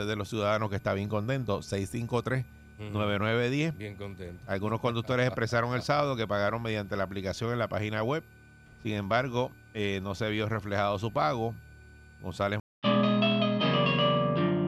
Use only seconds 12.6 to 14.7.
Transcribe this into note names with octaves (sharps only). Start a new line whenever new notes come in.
B2 G#3 C#4 D5
D#5
E5
D#5
E2 C#3 F#3 A#3 C#4 D#5
D5
C#5
D5
F#2 D3 F3